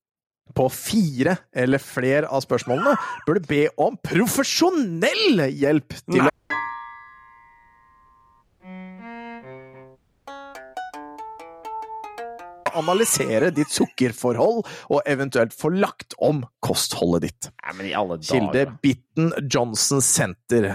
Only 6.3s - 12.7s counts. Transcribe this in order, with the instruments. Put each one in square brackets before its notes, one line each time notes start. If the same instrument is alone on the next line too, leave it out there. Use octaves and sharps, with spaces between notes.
[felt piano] A#5 C6 D6 G#6 B6
[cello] F#3
A#3
C3
[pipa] C#4
C3
F#5
D3
A4
E3
A4
A4
G#4
A#3
F3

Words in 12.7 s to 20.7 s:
å analysere ditt sukkerforhold og eventuelt få lagt om kostholdet ditt. Nei, men i alle Kilde. Bitten Johnson Center.